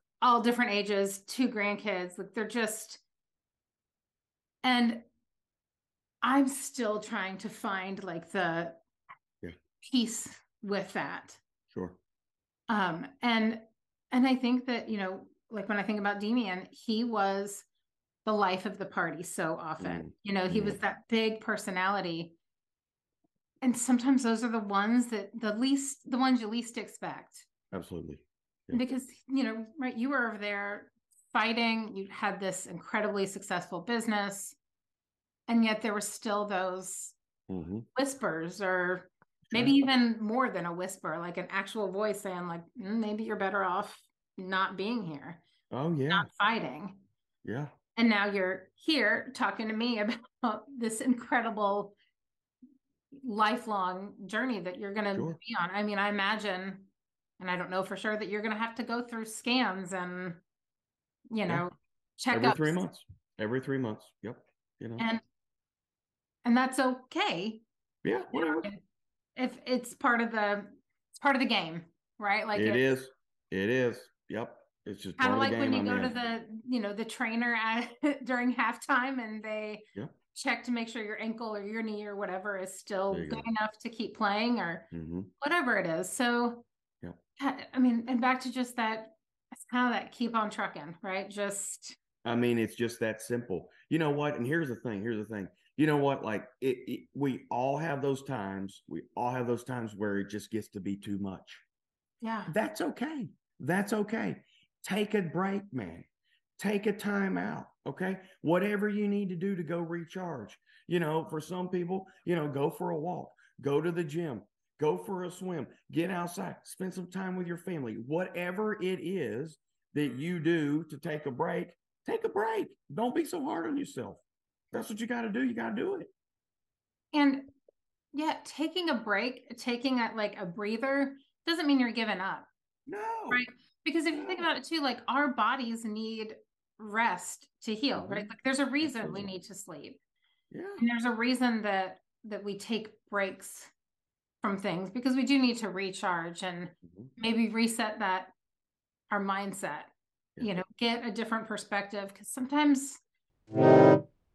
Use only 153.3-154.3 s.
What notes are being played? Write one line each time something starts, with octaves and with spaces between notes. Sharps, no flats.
A2 C3 D#3 G3 D#4